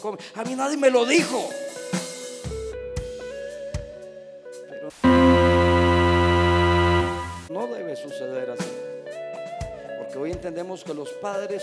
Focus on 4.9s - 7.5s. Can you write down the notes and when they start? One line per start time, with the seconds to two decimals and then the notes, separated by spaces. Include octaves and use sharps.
5.04 F2 C4 B5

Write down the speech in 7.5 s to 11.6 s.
no debe suceder así. Porque hoy entendemos que los padres